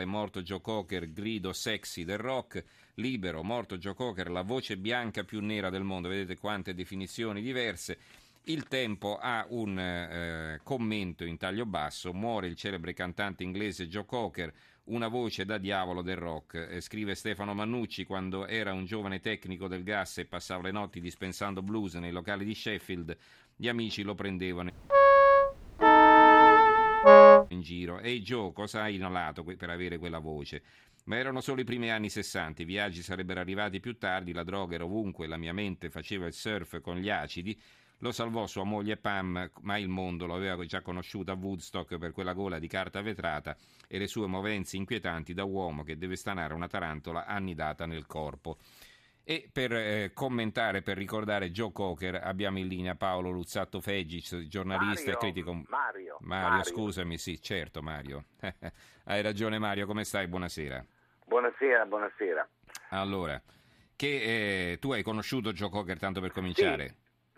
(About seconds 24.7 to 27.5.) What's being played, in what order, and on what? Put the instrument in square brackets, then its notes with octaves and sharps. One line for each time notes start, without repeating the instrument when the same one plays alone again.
[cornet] C#5
[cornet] D#4 [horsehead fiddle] A4
[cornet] G#3 [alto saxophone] C#5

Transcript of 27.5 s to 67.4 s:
in giro. Ehi Joe, cosa hai inalato per avere quella voce? Ma erano solo i primi anni 60, i viaggi sarebbero arrivati più tardi, la droga era ovunque, la mia mente faceva il surf con gli acidi. Lo salvò sua moglie Pam, ma il mondo lo aveva già conosciuto a Woodstock per quella gola di carta vetrata e le sue movenze inquietanti da uomo che deve stanare una tarantola annidata nel corpo. E per eh, commentare, per ricordare Joe Cocker, abbiamo in linea Paolo Luzzatto Fegic, giornalista Mario, e critico. Mario, Mario, Mario. scusami, sì, certo Mario. Hai ragione Mario, come stai? Buonasera. Buonasera, buonasera. Allora, che eh, tu hai conosciuto Joe Cocker tanto per cominciare?